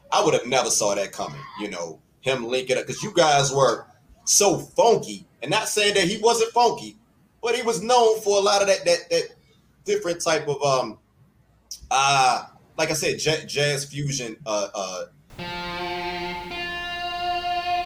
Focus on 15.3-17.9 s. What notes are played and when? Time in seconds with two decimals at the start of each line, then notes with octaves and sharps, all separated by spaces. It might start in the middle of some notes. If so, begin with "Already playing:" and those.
15.39 F3
16.51 F4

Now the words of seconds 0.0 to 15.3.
I would have never saw that coming. You know, him linking up because you guys were so funky, and not saying that he wasn't funky, but he was known for a lot of that that that different type of um uh like I said, ja- jazz fusion uh uh